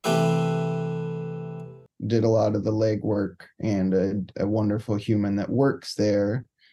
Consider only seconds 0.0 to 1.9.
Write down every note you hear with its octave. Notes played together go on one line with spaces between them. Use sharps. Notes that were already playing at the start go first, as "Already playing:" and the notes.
C3 E3 A3 G4 B4 E5